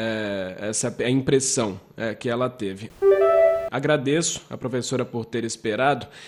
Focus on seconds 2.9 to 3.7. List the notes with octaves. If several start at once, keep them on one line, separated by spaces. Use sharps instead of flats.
G4
D5
E5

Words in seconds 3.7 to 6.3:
Agradeço a professora por ter esperado,